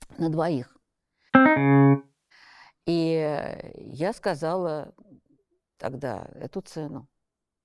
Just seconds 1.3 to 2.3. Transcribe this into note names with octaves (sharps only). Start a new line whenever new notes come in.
C4
D#4
C#3